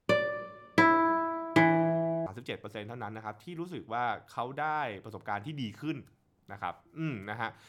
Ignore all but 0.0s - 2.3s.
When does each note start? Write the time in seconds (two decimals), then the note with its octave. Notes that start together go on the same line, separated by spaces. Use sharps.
0.09 D5
0.78 E4
1.56 E3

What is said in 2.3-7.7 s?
37%เท่านั้นนะครับ ที่รู้สึกว่าเขาได้ประสบการณ์ที่ดีขึ้น นะครับ อืมนะฮะ